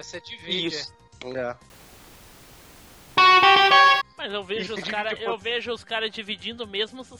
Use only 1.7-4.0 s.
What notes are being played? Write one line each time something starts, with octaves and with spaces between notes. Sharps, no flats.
F#4
G4
G4
C#5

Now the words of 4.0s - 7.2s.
Mas eu vejo os caras, tipo- eu vejo os caras dividindo mesmo